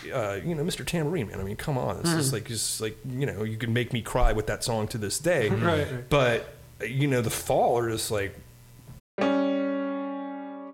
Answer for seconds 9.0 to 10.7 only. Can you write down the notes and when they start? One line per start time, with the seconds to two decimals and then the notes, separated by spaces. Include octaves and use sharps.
9.18 G3 C#4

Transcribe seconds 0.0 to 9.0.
uh, you know Mr. Tambourine Man. I mean, come on, it's just like just like you know you can make me cry with that song to this day. Right, right. But you know the Fall are just like